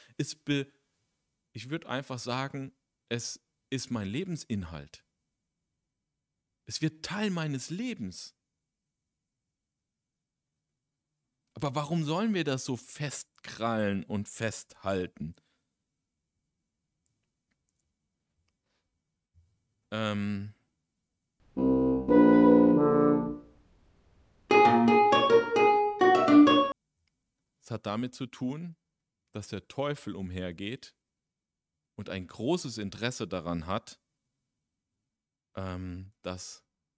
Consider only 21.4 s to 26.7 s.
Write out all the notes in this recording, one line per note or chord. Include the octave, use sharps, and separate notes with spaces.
C2
A#1 B4
A#1 D3
G#4
A#2
G#4
C#5
A#4
G#4
F#4
E5
D4
C#5